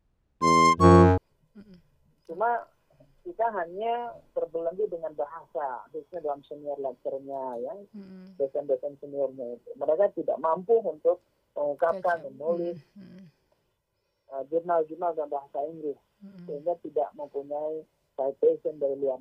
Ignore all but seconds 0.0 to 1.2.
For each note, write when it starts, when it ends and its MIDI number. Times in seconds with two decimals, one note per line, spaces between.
0.42 0.69 40
0.42 0.73 84
0.80 1.15 42
0.80 1.04 53
0.80 1.02 85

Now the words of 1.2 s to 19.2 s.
Hmm. Cuma kita hanya terbelenggu dengan bahasa, khususnya dalam senior lecturenya, ya, hmm. dosen-dosen seniornya itu. Mereka tidak mampu untuk mengungkapkan, menulis hmm. uh, jurnal-jurnal dalam bahasa Inggris, hmm. sehingga tidak mempunyai citation dari luar